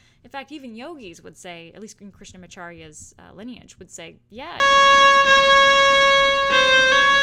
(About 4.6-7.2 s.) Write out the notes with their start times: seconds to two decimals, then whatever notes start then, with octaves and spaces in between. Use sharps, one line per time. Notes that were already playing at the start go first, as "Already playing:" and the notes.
Already playing: C#5
5.26 C#5
6.51 C5
6.92 C#5